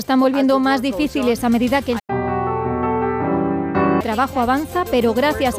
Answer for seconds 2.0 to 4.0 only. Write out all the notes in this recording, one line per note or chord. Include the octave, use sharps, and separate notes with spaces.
E2 B2 F#3 G4
F#4
A4
E2 B2 F#3 F#4
A4
G4
F#2 E3 G3
F#2 E3 G3 F#4